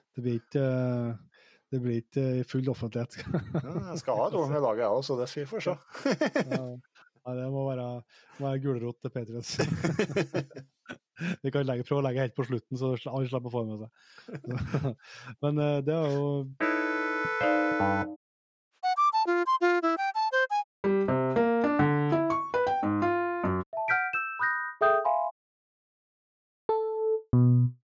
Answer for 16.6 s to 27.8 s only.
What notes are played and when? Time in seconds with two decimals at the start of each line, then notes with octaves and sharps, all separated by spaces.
16.61 D#4 E4 A4 B4 C#5
17.41 D#4 C5 D5 F5
17.80 G2
18.83 F#5
18.97 D6
19.13 A5
19.27 F4
19.46 C6
19.61 F4
19.82 E4
19.98 G5
20.15 A5
20.32 C5
20.50 G#5
20.84 G3
21.08 C3
21.36 A#3
21.64 D4
21.79 D3
22.12 E4
22.30 C#6
22.54 B4
22.67 G5
22.83 G#2
23.02 F4
23.44 F#2
23.73 E5 A5
23.88 F#5 F6 G6 B6 D7
24.13 E6 G6 E7
24.39 B5 D#6 F#6 G6 A#6
24.81 G#4 A4 E5 G5 D#6 G6
25.04 E5 F5 G#5 B5 C6
26.69 A4
27.33 B2